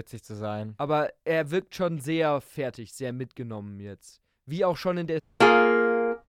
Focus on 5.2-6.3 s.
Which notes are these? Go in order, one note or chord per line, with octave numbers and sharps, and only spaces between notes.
A#3 F4 G#4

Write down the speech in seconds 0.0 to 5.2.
witzig zu sein. Aber er wirkt schon sehr fertig, sehr mitgenommen jetzt. Wie auch schon in der